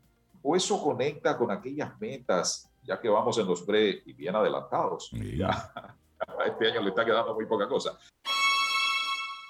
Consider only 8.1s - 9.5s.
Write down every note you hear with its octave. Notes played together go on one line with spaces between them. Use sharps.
C#6 E6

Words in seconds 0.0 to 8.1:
O eso conecta con aquellas metas, ya que vamos en los pre y bien adelantados. Ya, este año le está quedando muy poca cosa.